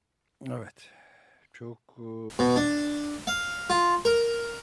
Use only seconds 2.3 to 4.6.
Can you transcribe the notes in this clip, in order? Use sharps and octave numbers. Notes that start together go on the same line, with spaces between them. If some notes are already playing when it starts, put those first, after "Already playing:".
B2
D4
F5
F4
A#4